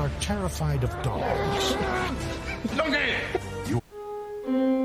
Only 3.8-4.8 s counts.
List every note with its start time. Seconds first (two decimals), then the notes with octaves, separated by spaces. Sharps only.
3.91 G#4
4.44 C4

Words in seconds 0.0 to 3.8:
are terrified of dogs. You